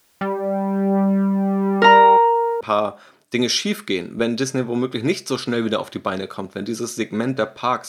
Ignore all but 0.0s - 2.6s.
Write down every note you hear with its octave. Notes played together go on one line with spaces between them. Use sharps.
G3
A#4 A#5